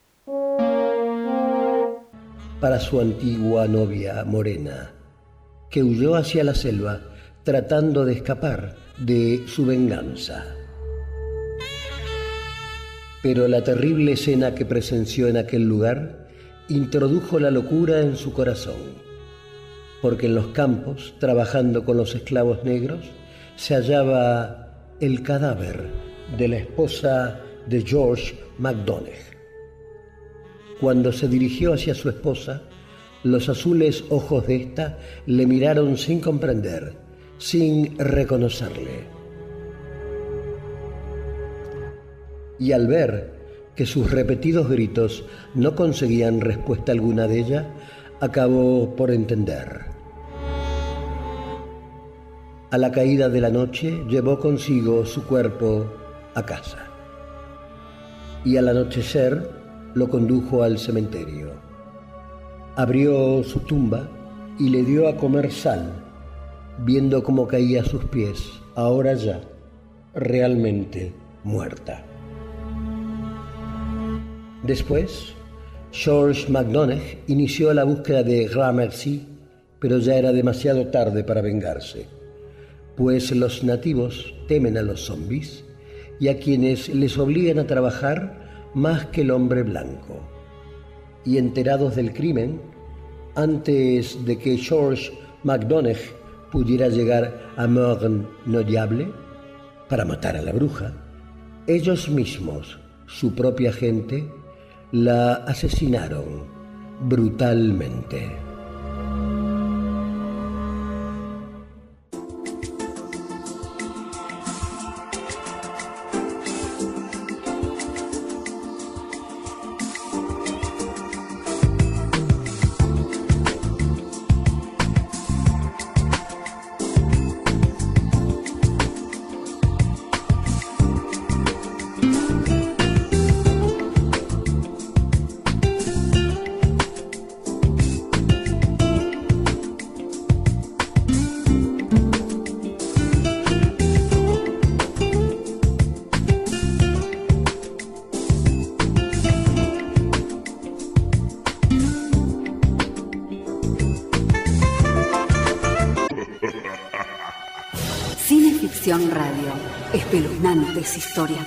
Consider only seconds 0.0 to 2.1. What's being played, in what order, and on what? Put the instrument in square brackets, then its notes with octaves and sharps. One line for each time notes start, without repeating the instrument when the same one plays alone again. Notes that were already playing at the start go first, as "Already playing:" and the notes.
[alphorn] C#4
[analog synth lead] A#3
[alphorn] C4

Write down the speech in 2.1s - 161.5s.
para su antigua novia morena, que huyó hacia la selva tratando de escapar de su venganza. Pero la terrible escena que presenció en aquel lugar introdujo la locura en su corazón, porque en los campos, trabajando con los esclavos negros, se hallaba el cadáver de la esposa de George MacDonagh. Cuando se dirigió hacia su esposa, los azules ojos de ésta le miraron sin comprender, sin reconocerle. y al ver que sus repetidos gritos no conseguían respuesta alguna de ella, acabó por entender. A la caída de la noche llevó consigo su cuerpo a casa y al anochecer lo condujo al cementerio. Abrió su tumba y le dio a comer sal, viendo cómo caía a sus pies, ahora ya realmente muerta. Después, George MacDonagh inició la búsqueda de Gramercy, pero ya era demasiado tarde para vengarse, pues los nativos temen a los zombies y a quienes les obligan a trabajar más que el hombre blanco. Y enterados del crimen, antes de que George MacDonagh pudiera llegar a Morne Nodiable para matar a la bruja, ellos mismos, su propia gente, la asesinaron brutalmente. Historias